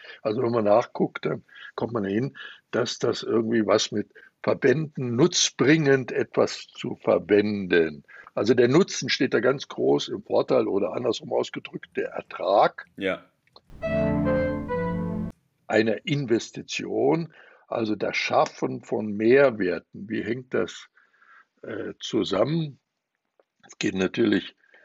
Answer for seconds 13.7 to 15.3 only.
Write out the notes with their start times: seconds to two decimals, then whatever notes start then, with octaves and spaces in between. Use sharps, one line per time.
13.83 F2 D3 A3 E5
14.25 C5
14.68 G2 F3 A3 B4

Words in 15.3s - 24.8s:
einer Investition, also das Schaffen von Mehrwerten. Wie hängt das äh, zusammen? Es geht natürlich